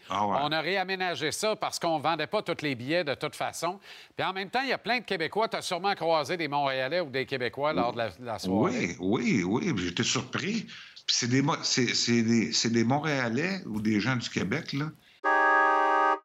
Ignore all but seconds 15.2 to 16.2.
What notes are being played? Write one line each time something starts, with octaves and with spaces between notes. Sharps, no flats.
D#4 G4 G#4 C#5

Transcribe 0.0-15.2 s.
Ah On a réaménagé ça parce qu'on vendait pas tous les billets de toute façon. Puis en même temps, il y a plein de Québécois. Tu as sûrement croisé des Montréalais ou des Québécois lors de la, soirée. Oui, oui, oui. J'étais surpris. Puis c'est des, des, des Montréalais ou des gens du Québec, là